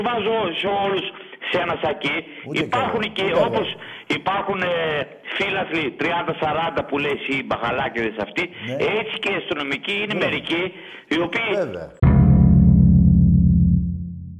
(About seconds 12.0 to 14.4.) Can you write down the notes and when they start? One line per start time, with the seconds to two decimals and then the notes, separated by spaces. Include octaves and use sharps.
12.02 F1 C#2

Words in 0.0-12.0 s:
βάζω σε όλους σε ένα σακί. Ούτε κι υπάρχουν εγώ. και Ούτε εγώ. όπως υπάρχουν ε, φίλαθλοι 30-40 που λέει οι μπαχαλάκιδες αυτοί, Ναι. έτσι και οι αστυνομικοί είναι Βέβαια. μερικοί οι οποίοι. Βέβαια.